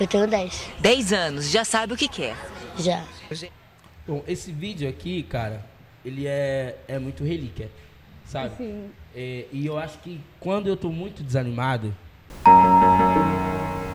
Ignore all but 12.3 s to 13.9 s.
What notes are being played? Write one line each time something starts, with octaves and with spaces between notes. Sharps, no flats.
F#2 A#5
F#2
F#2
F#2
D#3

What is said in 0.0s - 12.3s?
Eu tenho 10. Dez anos, já sabe o que quer. Já. Bom, esse vídeo aqui, cara, ele é, é muito relíquia, sabe? Sim. É, e eu acho que quando eu tô muito desanimado,